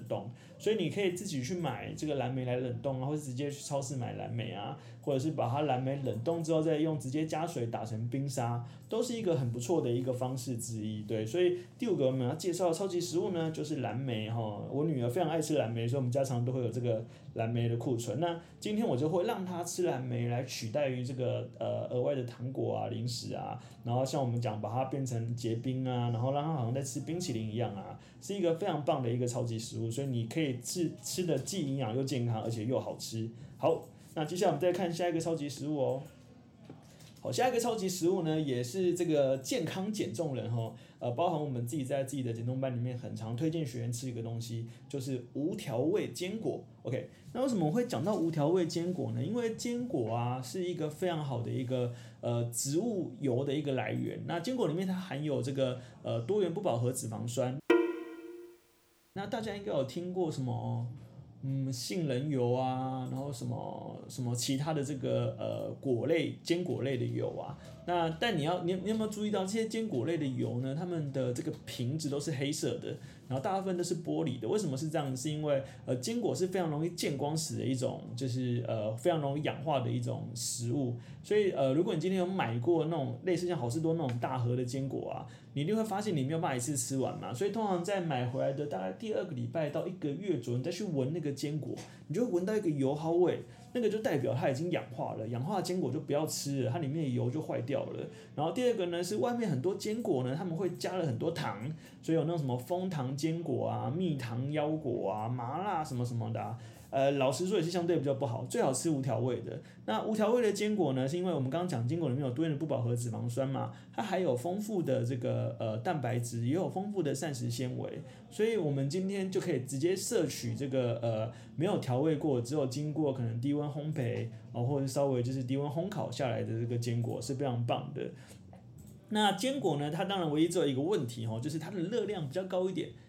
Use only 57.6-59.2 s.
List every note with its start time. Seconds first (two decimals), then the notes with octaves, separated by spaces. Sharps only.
57.70 E4 F4 A#4